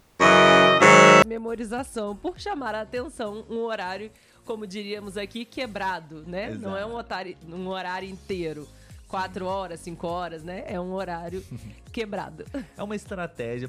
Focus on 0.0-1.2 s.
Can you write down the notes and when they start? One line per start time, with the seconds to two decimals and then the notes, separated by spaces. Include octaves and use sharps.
0.20 F#2 C#3 E3 D#5
0.80 G#2 D#3 F#3 E5